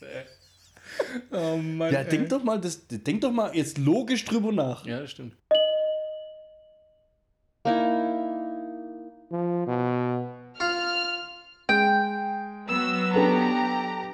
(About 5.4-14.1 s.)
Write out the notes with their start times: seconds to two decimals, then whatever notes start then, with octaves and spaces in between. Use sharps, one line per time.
5.51 D#5 F#7
7.65 A#3 D#4 E4
9.32 F3
9.67 B2
10.60 F4 F6
11.69 G#3 G5
12.68 F#3 B3 E6
13.14 D4 G4 A4 B4 A#5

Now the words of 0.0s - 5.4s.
Oh Mann. Ja, denk doch mal, das, denk doch mal jetzt logisch drüber nach, Ja, das stimmt.